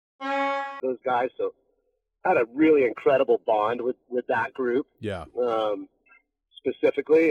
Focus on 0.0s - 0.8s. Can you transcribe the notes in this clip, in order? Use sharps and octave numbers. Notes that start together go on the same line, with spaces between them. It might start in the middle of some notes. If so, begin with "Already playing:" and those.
C#4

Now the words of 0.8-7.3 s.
those guys, so. I had a really incredible bond with, with that group Yeah, um, specifically,